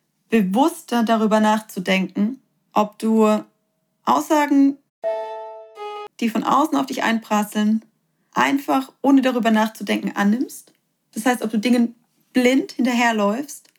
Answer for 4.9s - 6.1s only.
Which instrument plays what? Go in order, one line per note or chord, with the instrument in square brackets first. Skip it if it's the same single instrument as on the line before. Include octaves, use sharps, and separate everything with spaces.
[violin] A4 [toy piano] E5
[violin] G#4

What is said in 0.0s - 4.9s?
bewusster darüber nachzudenken, ob du Aussagen,